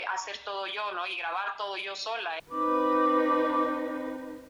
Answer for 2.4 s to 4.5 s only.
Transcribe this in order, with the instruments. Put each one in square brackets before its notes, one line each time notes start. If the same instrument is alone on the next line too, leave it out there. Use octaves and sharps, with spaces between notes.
[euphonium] C4 [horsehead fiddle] D#4 B4 [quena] D6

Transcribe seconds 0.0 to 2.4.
hacer todo yo, ¿no? Y grabar todo yo sola.